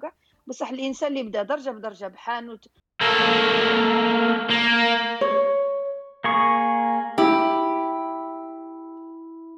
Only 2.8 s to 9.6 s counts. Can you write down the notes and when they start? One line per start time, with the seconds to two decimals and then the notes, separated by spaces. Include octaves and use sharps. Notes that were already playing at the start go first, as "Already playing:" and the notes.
3.01 A3 A#3
4.50 A#3
5.21 C#5
6.24 A#3 G#4 C#6
7.18 E4 G4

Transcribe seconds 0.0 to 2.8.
وكاع. بصح الإنسان اللي بدا درجة بدرجة بحانوت